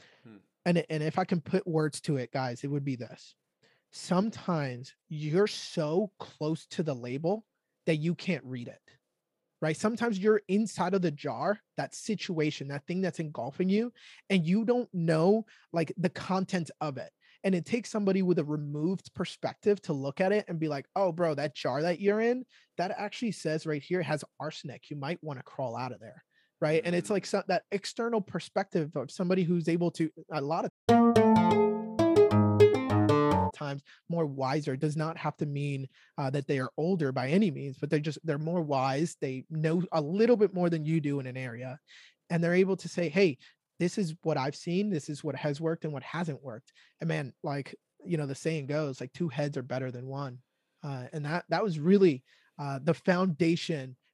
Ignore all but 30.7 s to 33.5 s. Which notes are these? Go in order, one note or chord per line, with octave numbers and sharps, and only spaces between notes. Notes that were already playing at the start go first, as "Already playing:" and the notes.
A#3
A3
F3
G#4
E4
G#4
G#2
G#4
C4
G#2
D3
F#2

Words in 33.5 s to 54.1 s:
times more wiser does not have to mean uh, that they are older by any means but they're just they're more wise. They know a little bit more than you do in an area. And they're able to say hey this is what i've seen. This is what has worked and what hasn't worked. And man like you know the saying goes like two heads are better than one. Uh, and that that was really uh, the foundation